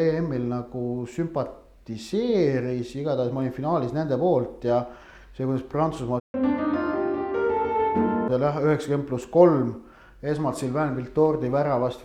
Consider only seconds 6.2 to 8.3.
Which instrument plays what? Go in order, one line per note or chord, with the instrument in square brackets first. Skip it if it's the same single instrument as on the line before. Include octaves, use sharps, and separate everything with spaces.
[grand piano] C4
D4
D#4
F4
G4
G4
A#4
A4
A4
A4
[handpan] G3 A#3 D#4 A4 [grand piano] F4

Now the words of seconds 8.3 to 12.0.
seal jah, üheksakümmend pluss kolm esmalt Sylvain Viltordi väravast